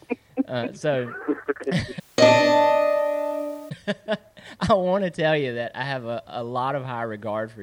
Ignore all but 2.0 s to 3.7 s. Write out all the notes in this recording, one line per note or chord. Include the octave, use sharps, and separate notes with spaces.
D4 D#5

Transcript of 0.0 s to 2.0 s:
uh, so